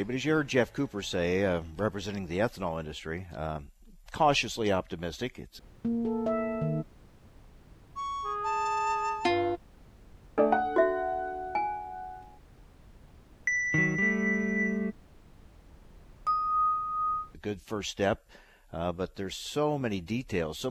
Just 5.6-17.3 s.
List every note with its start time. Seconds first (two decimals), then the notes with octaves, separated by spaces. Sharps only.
5.85 A#3
6.05 A4
6.26 E5
6.61 D#3
7.96 C#6
8.25 G#4
8.44 A5
9.25 G2 F4
10.38 A3 D4 A4 D5
10.52 F#5
10.76 F#4 E5
11.55 G#5
13.47 B6
13.74 D#3 F#3
13.98 G3 A3
16.27 D#6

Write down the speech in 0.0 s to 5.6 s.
But as you heard Geoff Cooper say, uh, representing the ethanol industry, um, cautiously optimistic. It's